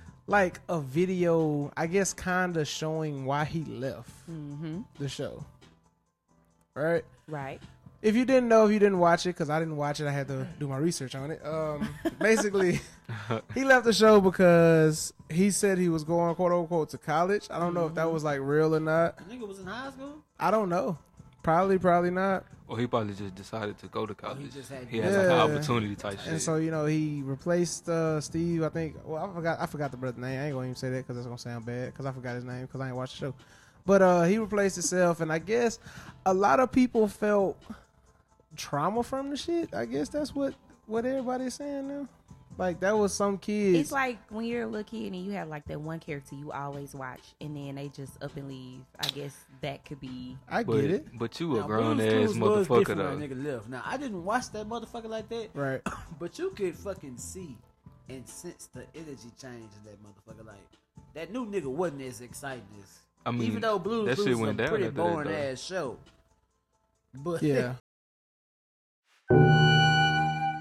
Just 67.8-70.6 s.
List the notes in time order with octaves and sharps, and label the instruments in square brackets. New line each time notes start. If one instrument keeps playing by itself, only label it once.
[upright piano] D#2 [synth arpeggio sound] B2 D3 [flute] G5 [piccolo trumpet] F#6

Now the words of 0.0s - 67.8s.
like a video, I guess kinda showing why he left Mm-hmm. the show. Right? Right. If you didn't know, if you didn't watch it, because I didn't watch it, I had to do my research on it. Um, basically, he left the show because he said he was going quote unquote to college. I don't know if that was like real or not. Nigga was in high school. I don't know. Probably, probably not. Or he probably just decided to go to college. he just had- he had like Yeah. an opportunity type shit. And so you know, he replaced uh, Steve. I think. Well, I forgot. I forgot the brother's name. I ain't gonna even say that because it's gonna sound bad. Because I forgot his name because I ain't watched the show. But uh, he replaced himself, and I guess a lot of people felt trauma from the shit. I guess that's what what everybody's saying now. Like that was some kids. It's like when you're a little kid and you have like that one character you always watch, and then they just up and leave. I guess that could be. I but, get it. but you a Now, grown Blue's ass Clues motherfucker though. nigga left. Now I didn't watch that motherfucker like that, Right. but you could fucking see and sense the energy change in that motherfucker. Like that new nigga wasn't as exciting as. I mean, even though Blues that Clues shit is a went down pretty after that, boring ass show. But Yeah.